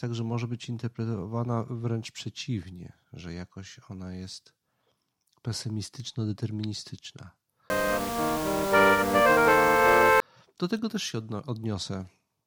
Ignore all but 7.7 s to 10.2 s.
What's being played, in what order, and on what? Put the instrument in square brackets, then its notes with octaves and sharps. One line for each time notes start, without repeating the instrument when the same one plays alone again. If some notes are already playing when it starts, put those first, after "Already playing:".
Already playing: [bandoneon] G2 C5 D#5
A#3
D#3
G3
G2 A#4 D5
A#3
D5
D#3 C5
A#4
A4 C5
A#3
A#2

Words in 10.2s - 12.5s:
Do tego też się odniosę,